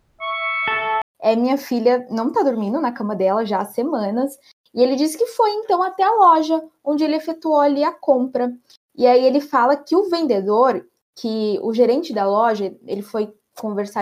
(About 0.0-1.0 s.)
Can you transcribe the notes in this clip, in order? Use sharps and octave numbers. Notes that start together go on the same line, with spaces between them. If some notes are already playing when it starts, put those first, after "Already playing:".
E5 C#6
A4